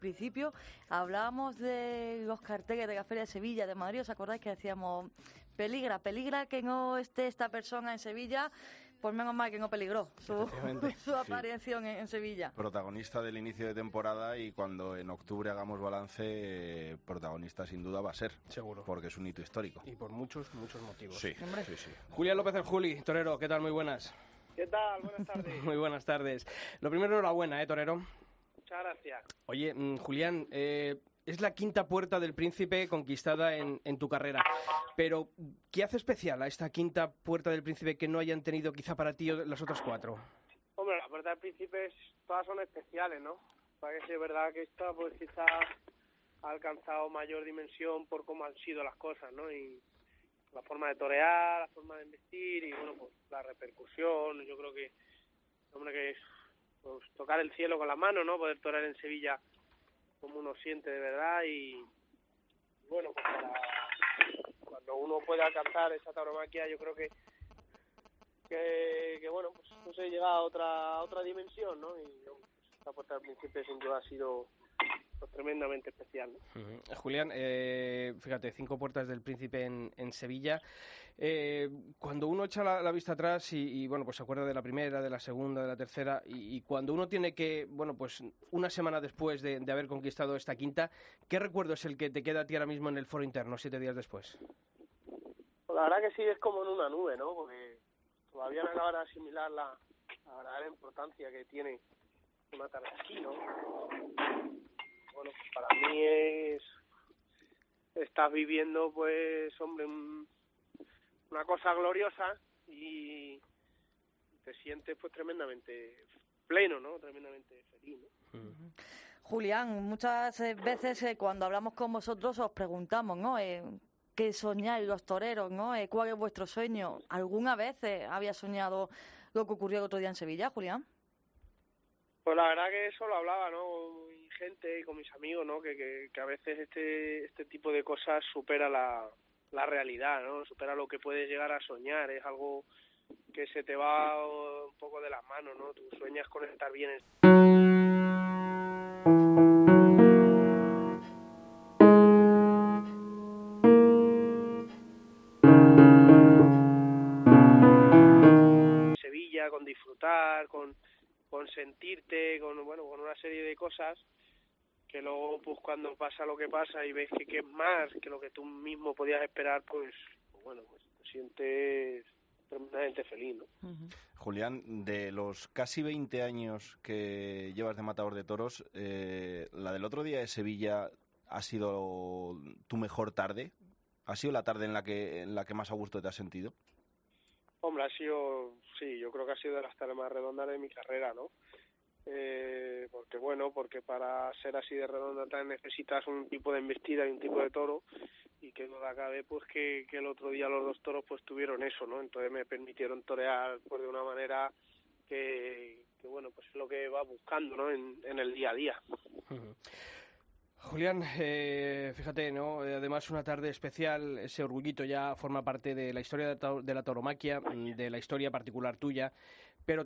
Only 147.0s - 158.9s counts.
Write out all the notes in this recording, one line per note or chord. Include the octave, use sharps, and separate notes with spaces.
F#3
E3
E3
F#3
A#3
G#3
A#3
C#3
D#3
C#3
D#3
C#3
B2
C#3
B3
E3
D#3